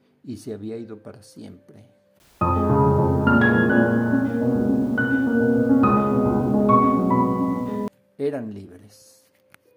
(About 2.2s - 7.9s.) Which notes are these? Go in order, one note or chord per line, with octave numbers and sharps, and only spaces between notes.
F2 D#6
G#3
C#3
F2
F2
G#3
A#2 F6
G#3 G#6
F3
A#2 F#6
A#2
G#3
C#4
A#3
B2
C#2
C#4
A#3
B2 F#6
C#4
A#3
B2
B2
C#4
C#2 D#6
G#3
B2
C#2
C#2
G#3
B2 C#6
C#4
F#3
B2 B5
B2
C#4
B3
G#3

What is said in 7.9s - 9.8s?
Eran libres.